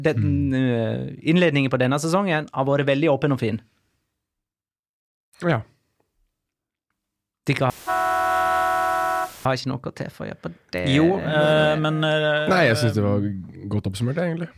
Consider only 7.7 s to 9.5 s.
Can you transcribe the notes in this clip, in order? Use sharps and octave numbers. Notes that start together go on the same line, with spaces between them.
E4 F#4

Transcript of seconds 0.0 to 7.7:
Den, eh, innledningen på denne sesongen har vært veldig åpen og fin. Ja. Dere